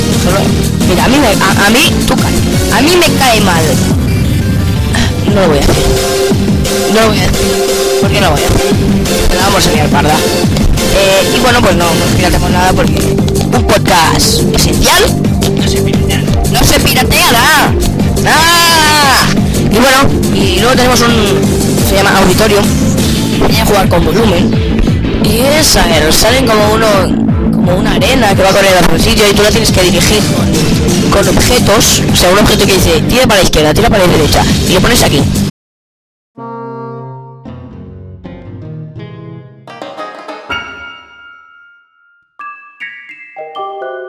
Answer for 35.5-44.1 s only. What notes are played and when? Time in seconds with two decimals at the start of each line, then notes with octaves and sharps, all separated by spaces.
36.37 C3 A#3
37.45 F2 B2 A3 C4
37.71 C#2 F#2
38.24 F#1 F#2 F3 C4
38.45 G2 A#2
38.62 A#2 D#3
38.96 A2 C3 E3 G#3
39.67 A#3 G4
39.82 D#3 F#3 C4 F4
39.97 G3 C4 F#4 G#4 D#5
40.15 E4 F4
40.28 E3 G#3 D4 D#4 A4
40.49 E6 F6 C#7 F7
42.39 D6 G#6 E7
42.80 G#6 A#6 B6 C#7 D7 F7
43.09 C7 E7
43.36 A#4 D#5 G5
43.55 G4 D#5 G5 D6 G7
43.81 F#4 C5 E5 D6 F#6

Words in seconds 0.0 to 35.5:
solo mira a mí me, a, mí tú a mí me cae mal. No lo voy a hacer no lo voy a hacer ¿por qué no lo voy a hacer? La vamos a liar parda. Eh, y bueno pues no no pirateamos nada porque un podcast esencial No sé, piratear. no se piratea nada nada. Y bueno y luego tenemos un se llama auditorium voy a jugar con volumen y es a salen como uno como una arena que va hacia un sitio y tú la tienes que dirigir con, con objetos o sea un objeto que dice tira para la izquierda tira para la derecha y lo pones aquí.